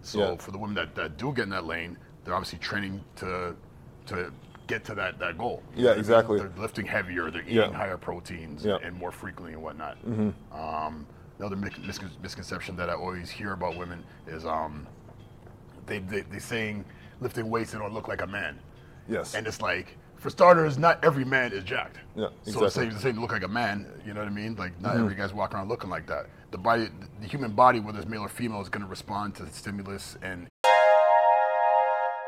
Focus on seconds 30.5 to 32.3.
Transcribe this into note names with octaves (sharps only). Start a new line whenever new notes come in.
C5 D#5 F5 G#5 A#5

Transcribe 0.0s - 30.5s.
So Yeah. for the women that, that do get in that lane, they're obviously training to to get to that, that goal. Yeah, I exactly. They're lifting heavier. They're eating Yeah. higher proteins Yeah. Mm-hmm. and more frequently and whatnot. Um, another mis- mis- misconception that I always hear about women is um, they, they they saying lifting weights they don't look like a man. Yes. And it's like, for starters, not every man is jacked. Yeah, So exactly. it's saying, saying to look like a man, you know what I mean? Like not Mm-hmm. every guy's walking around looking like that. The body, the human body, whether it's male or female, is going to respond to stimulus and,